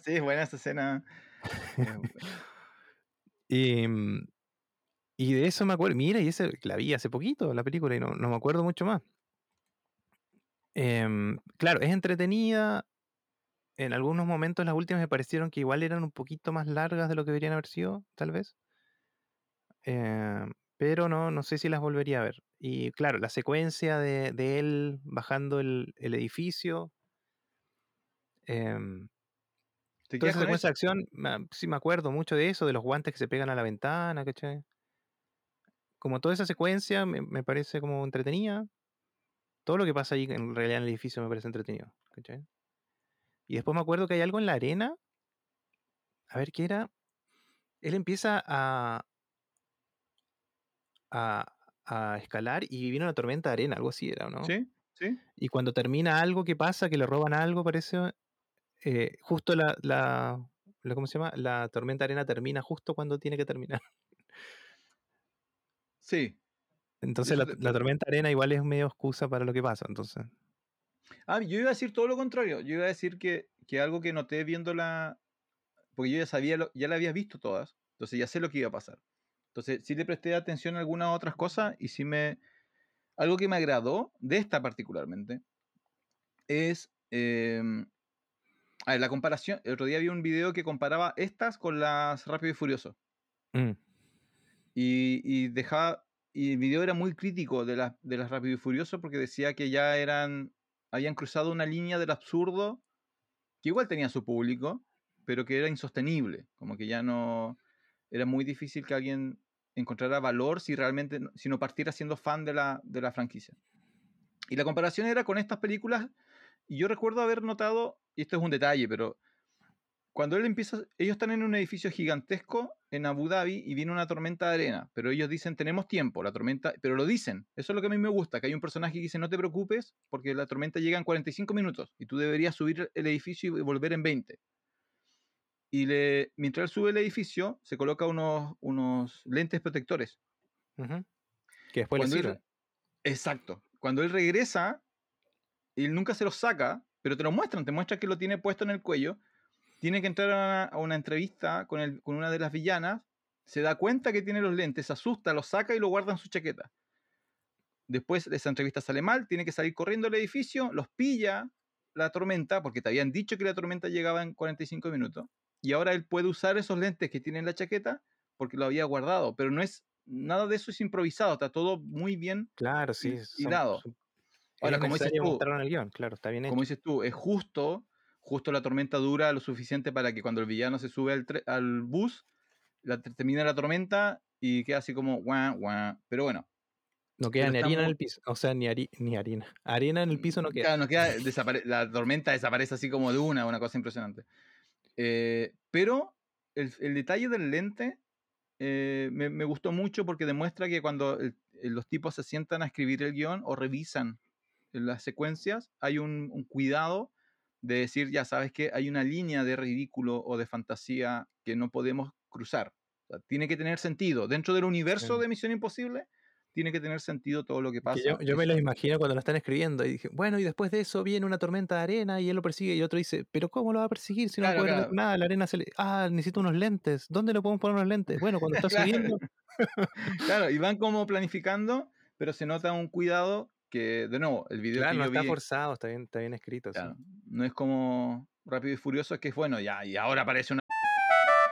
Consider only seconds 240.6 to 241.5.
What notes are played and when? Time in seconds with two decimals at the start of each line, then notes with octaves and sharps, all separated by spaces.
240.70 A5
240.84 G#5
240.97 G5
241.10 E5 F#5
241.27 D5 E5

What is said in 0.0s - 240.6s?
sí, es buena esa escena. Em, y, de eso me acuerdo. Mira, y ese la vi hace poquito, la película, y no, me acuerdo mucho más. Em, claro, es entretenida. En algunos momentos las últimas me parecieron que igual eran un poquito más largas de lo que deberían haber sido, tal vez. Em, pero no, no sé si las volvería a ver. Y claro, la secuencia de, él bajando el, el edificio, Em, Toda esa secuencia de acción, sí me acuerdo mucho de eso, de los guantes que se pegan a la ventana, ¿cachai? Como toda esa secuencia me, parece como entretenida. Todo lo que pasa ahí en realidad en el edificio me parece entretenido, ¿cachai? Y después me acuerdo que hay algo en la arena. A ver qué era. Él empieza a, a, escalar y viene una tormenta de arena, algo así era, ¿no? Sí, sí. Y cuando termina algo, ¿qué pasa? Que le roban algo, parece. Eh, justo la, la, ¿Cómo se llama? La tormenta de arena termina justo cuando tiene que terminar. Sí. Entonces la, tormenta de arena igual es medio excusa para lo que pasa, entonces. Ah, yo iba a decir todo lo contrario. Yo iba a decir que, que algo que noté viendo la. Porque yo ya sabía, ya la había visto todas. Entonces ya sé lo que iba a pasar. Entonces, sí le presté atención a algunas otras cosas y sí me... Algo que me agradó de esta particularmente es... Em, a ver, la comparación... El otro día vi un video que comparaba estas con las Rápido y Furioso. Mm. Y, dejaba... Y el video era muy crítico de, de las Rápido y Furioso porque decía que ya eran... Habían cruzado una línea del absurdo que igual tenía su público, pero que era insostenible. Como que ya no era muy difícil que alguien encontrara valor si realmente, si no partiera siendo fan de la, de la franquicia. Y la comparación era con estas películas, y yo recuerdo haber notado, y esto es un detalle, pero cuando él empieza, ellos están en un edificio gigantesco en Abu Dhabi y viene una tormenta de arena, pero ellos dicen tenemos tiempo, la tormenta, pero lo dicen, eso es lo que a mí me gusta, que hay un personaje que dice no te preocupes porque la tormenta llega en 45 minutos y tú deberías subir el edificio y volver en 20 y le, mientras él sube el edificio, se coloca unos, unos lentes protectores. Que después le sirven. Exacto. Cuando él regresa, él nunca se los saca, pero te lo muestran, te muestran que lo tiene puesto en el cuello. Tiene que entrar a una, entrevista con, el, con una de las villanas, se da cuenta que tiene los lentes, se asusta, los saca y lo guarda en su chaqueta. Después esa entrevista sale mal, tiene que salir corriendo al edificio, los pilla la tormenta, porque te habían dicho que la tormenta llegaba en 45 minutos y ahora él puede usar esos lentes que tiene en la chaqueta porque lo había guardado, pero no es nada de eso es improvisado, está todo muy bien claro, sí, y dado. Ahora, como dices tú, el guion, claro, está bien como dices tú, es justo, justo la tormenta dura lo suficiente para que cuando el villano se sube al, al bus, la, termina la tormenta y queda así como guau, guau. Pero bueno. No queda ni harina en el piso, o sea, ni, ni harina. Arena en el piso no queda. Claro, no queda, la tormenta desaparece así como de una, una cosa impresionante. Eh, pero el, detalle del lente eh, me, gustó mucho porque demuestra que cuando los tipos se sientan a escribir el guion o revisan las secuencias, hay un, cuidado de decir, ya sabes que hay una línea de ridículo o de fantasía que no podemos cruzar. tiene que tener sentido. Dentro del universo de Misión Imposible, tiene que tener sentido todo lo que pasa. yo, me lo imagino cuando lo están escribiendo y dije, bueno, y después de eso viene una tormenta de arena y él lo persigue y otro dice, pero ¿cómo lo va a perseguir si no puede nada? La arena se le... Ah, necesito unos lentes. ¿Dónde le podemos poner unos lentes? Bueno, cuando está subiendo... claro, y van como planificando, pero se nota un cuidado que, de nuevo, el video claro, no está forzado, está bien, está bien escrito. No es como Rápido y Furioso, es que es bueno, ya, y ahora aparece un